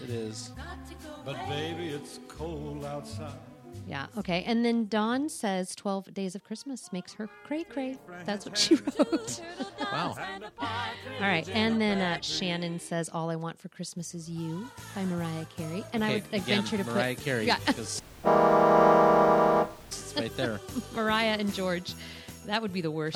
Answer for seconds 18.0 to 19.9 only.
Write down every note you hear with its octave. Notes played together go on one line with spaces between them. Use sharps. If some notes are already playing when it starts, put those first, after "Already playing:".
E3 G3 G#3 A#3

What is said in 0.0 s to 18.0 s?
It is. But baby, it's cold outside. Yeah. Okay. And then Dawn says, 12 Days of Christmas makes her cray cray." That's what she wrote. Wow. All right. And then uh, Shannon says, "All I Want for Christmas Is You" by Mariah Carey. And I would again, venture to Mariah put Carey Yeah, because